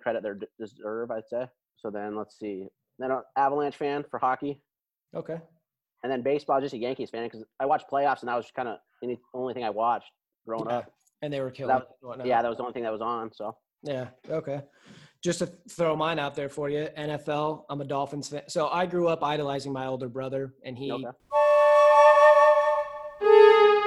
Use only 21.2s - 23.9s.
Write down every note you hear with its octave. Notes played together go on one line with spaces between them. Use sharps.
D5 A5 C#6
G#4 A4